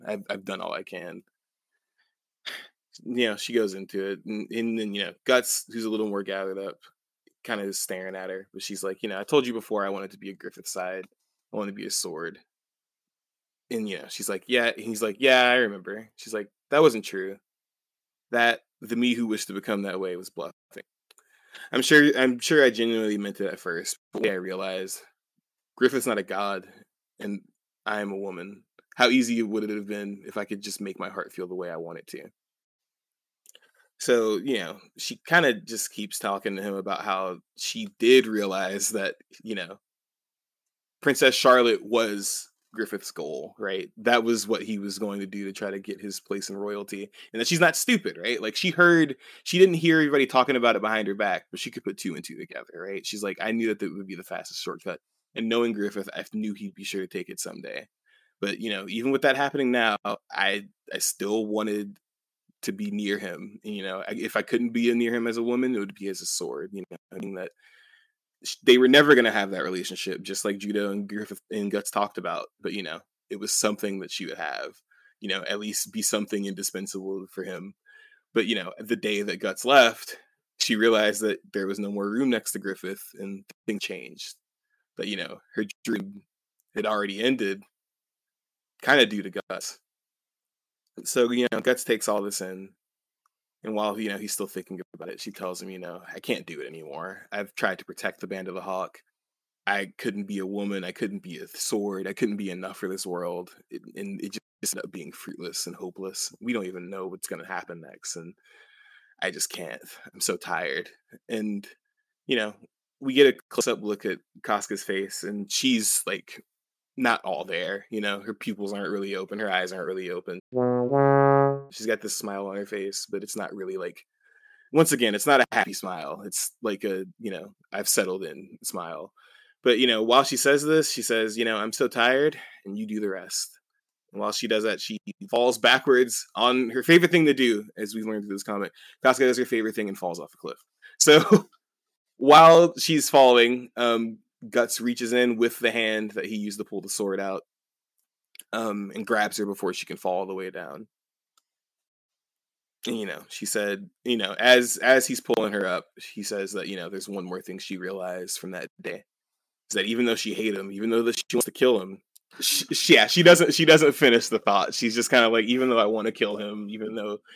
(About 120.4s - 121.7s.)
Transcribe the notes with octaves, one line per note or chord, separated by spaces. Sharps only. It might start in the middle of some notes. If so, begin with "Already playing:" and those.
B2
C#3